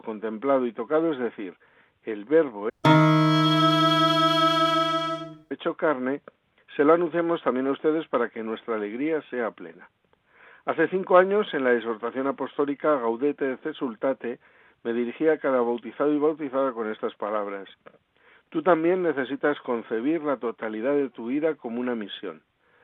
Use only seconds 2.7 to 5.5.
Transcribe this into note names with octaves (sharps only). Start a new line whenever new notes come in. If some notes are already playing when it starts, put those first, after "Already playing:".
D#3 E4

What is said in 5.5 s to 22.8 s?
hecho carne, se lo anunciamos también a ustedes para que nuestra alegría sea plena. Hace cinco años, en la exhortación apostólica Gaudete de Cesultate, me dirigí a cada bautizado y bautizada con estas palabras. Tú también necesitas concebir la totalidad de tu vida como una misión.